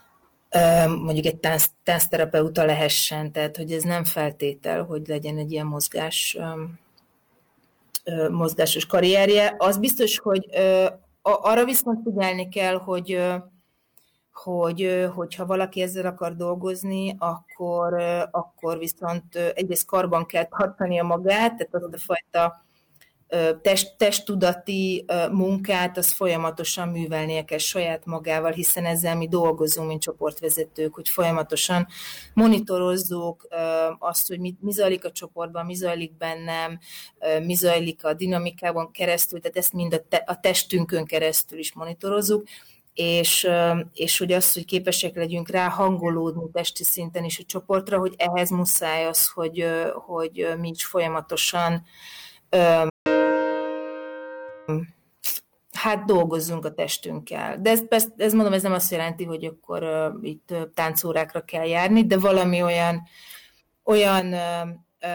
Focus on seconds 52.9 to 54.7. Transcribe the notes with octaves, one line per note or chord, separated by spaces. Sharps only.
D#4 A#4 C5 E7